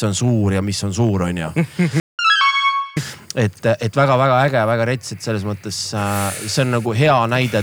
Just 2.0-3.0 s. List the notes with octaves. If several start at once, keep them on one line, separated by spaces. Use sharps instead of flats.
F6
E6
G#6
G6
C#6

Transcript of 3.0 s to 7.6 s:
et, et väga-väga äge, väga rets, et selles mõttes äh, see on nagu hea näide